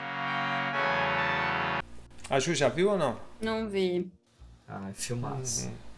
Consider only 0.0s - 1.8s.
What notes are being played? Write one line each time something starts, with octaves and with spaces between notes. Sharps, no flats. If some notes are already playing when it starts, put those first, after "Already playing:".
Already playing: C#3 F#3 A#3
G5
E2 C#3 F#3 A3 C#4 G#5
A5